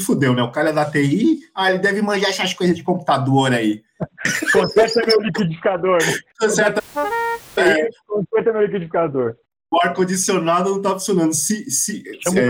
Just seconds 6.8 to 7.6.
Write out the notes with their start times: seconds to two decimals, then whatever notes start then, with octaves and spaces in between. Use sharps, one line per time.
6.96 D4
7.03 G#4
7.11 A#4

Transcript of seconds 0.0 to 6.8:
fudeu, né? O cara é da TI, ah, ele deve manjar essas coisas de computador aí. Conserta meu liquidificador. certo,